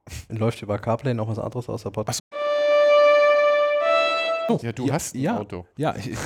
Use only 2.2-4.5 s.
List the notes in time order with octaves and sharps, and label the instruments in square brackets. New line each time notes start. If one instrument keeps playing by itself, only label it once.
[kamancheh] D5
E5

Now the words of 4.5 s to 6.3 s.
Ach so, ja, du ja, hast ein ja, Auto. Ja, ich,